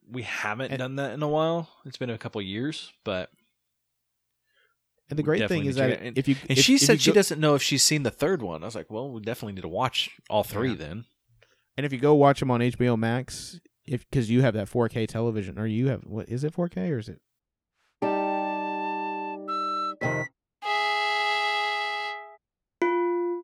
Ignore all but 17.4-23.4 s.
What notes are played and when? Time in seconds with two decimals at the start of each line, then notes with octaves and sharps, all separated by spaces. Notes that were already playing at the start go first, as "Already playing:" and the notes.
18.02 G3 D#4 G4 A5
19.48 E6
20.01 F2 C3 D#3 B6
20.64 G#4 E5
22.82 F4